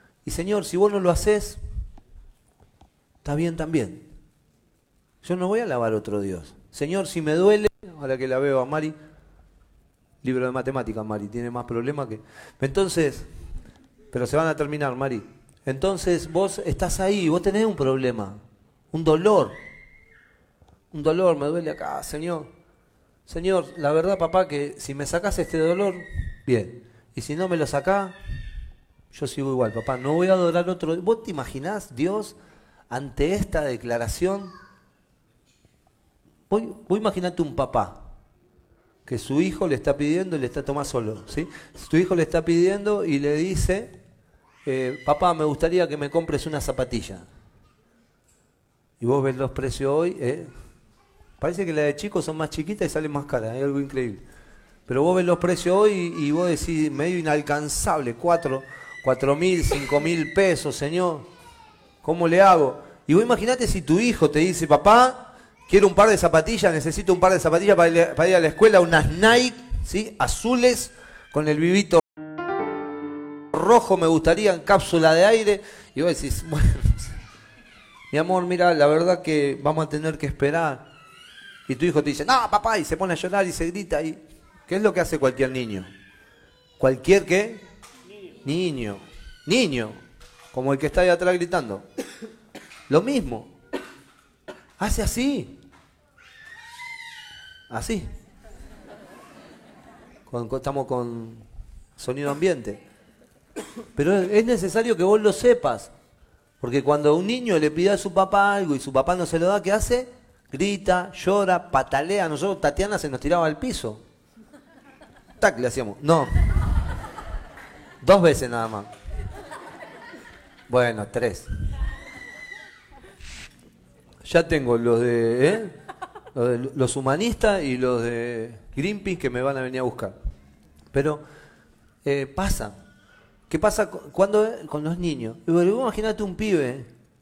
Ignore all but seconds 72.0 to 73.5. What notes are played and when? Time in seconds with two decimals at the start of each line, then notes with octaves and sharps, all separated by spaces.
72.17 D#3
72.38 F4
72.48 G4
72.59 G2 A4
73.02 D3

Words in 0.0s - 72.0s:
y Señor, si vos no lo haces, está bien también. Yo no voy a alabar a otro Dios. Señor, si me duele, ahora que la veo a Mari, libro de matemáticas, Mari, tiene más problemas que... Entonces, pero se van a terminar, Mari. Entonces vos estás ahí, vos tenés un problema, un dolor. Un dolor, me duele acá, Señor. Señor, la verdad, papá, que si me sacas este dolor, bien. Y si no me lo sacás, yo sigo igual, papá. No voy a adorar otro. ¿Vos te imaginás, Dios, ante esta declaración? Vos, vos imaginate un papá que su hijo le está pidiendo y le está tomando solo, ¿sí? Su hijo le está pidiendo y le dice, eh, papá, me gustaría que me compres una zapatilla. Y vos ves los precios hoy, eh, parece que las de chicos son más chiquitas y salen más caras, es algo increíble. Pero vos ves los precios hoy y, vos decís, medio inalcanzable, cuatro, cuatro mil, cinco mil pesos, señor. ¿Cómo le hago? Y vos imaginate si tu hijo te dice, papá, quiero un par de zapatillas, necesito un par de zapatillas para ir, para ir a la escuela, unas Nike, ¿sí? Azules, con el vivito